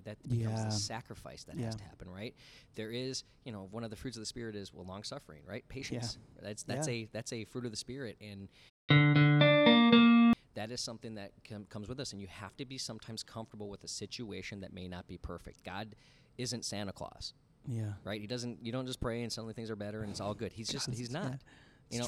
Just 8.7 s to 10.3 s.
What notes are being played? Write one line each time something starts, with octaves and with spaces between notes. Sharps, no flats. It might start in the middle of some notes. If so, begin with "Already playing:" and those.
D3
D3
D4
A#3
A#3